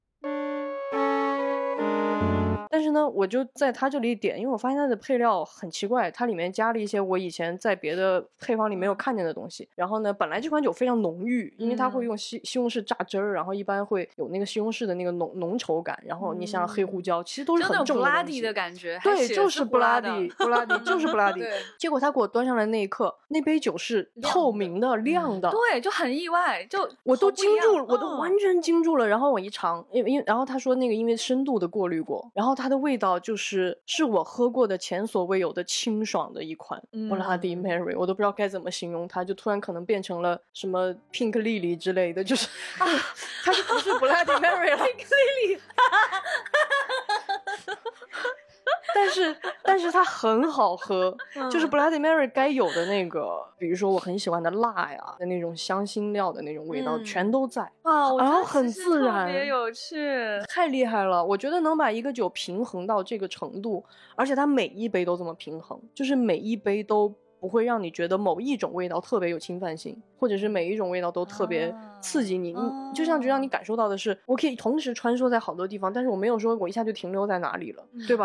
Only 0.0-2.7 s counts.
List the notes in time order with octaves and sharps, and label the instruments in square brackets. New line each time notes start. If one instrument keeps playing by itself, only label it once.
[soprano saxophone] D4 [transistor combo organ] C#5
[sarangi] C#4 [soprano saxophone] A4
[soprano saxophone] B4
[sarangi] G#3 [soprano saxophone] D4 [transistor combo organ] A#4
[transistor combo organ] F#2 A3